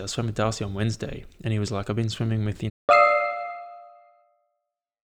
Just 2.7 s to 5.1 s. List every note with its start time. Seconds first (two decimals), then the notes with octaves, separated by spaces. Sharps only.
2.89 D5 F5 D#6 E6 C7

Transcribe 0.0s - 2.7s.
I swam with Darcy on Wednesday, and he was like, "I've been swimming with you